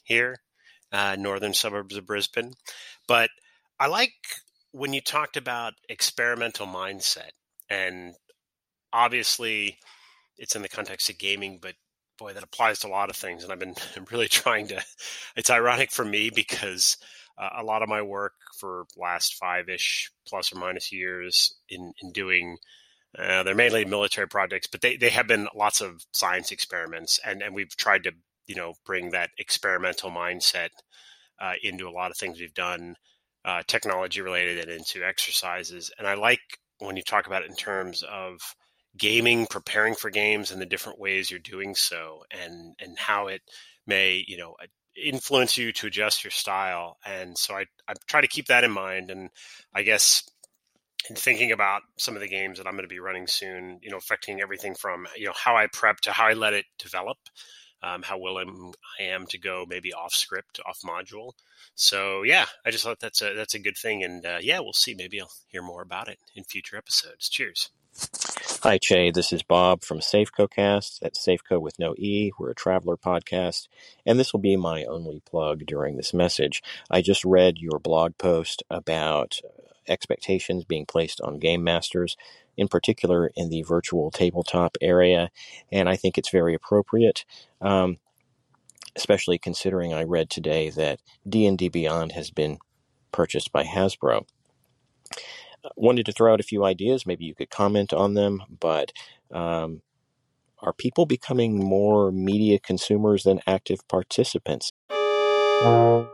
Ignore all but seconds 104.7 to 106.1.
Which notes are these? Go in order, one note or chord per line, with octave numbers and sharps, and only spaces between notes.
G#4 D5
A#2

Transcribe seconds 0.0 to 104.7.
here, uh, northern suburbs of Brisbane. But I like when you talked about experimental mindset, and obviously it's in the context of gaming, but boy, that applies to a lot of things. And I've been really trying to. It's ironic for me because uh, a lot of my work for last five ish plus or minus years in in doing. Uh, they're mainly military projects, but they, they have been lots of science experiments, and, and we've tried to you know bring that experimental mindset uh, into a lot of things we've done, uh, technology related, and into exercises. And I like when you talk about it in terms of gaming, preparing for games, and the different ways you're doing so, and and how it may you know influence you to adjust your style. And so I, I try to keep that in mind. And I guess in thinking about some of the games that I'm going to be running soon, you know, affecting everything from, you know, how I prep to how I let it develop, um, how willing I am to go maybe off script, off module. So yeah, I just thought that's a, that's a good thing. And uh, yeah, we'll see. Maybe I'll hear more about it in future episodes. Cheers. Hi, Che. This is Bob from SafecoCast. That's Safeco with no E. We're a traveler podcast, and this will be my only plug during this message. I just read your blog post about uh, expectations being placed on game masters, in particular in the virtual tabletop area, and I think it's very appropriate. Um, especially considering I read today that D&D Beyond has been purchased by Hasbro wanted to throw out a few ideas. Maybe you could comment on them. But um, are people becoming more media consumers than active participants